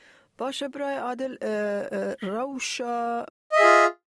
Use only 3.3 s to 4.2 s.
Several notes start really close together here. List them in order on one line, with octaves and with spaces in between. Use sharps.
D#5 E5 G#4 F4